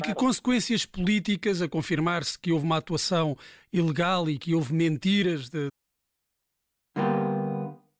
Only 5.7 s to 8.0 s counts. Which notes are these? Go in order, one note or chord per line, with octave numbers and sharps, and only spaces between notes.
D3 G3 A#3 B3 G4